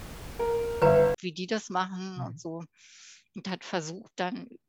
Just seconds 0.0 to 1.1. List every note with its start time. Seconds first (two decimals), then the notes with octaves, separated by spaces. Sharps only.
0.39 A#4
0.82 G1 B4 E5 A#5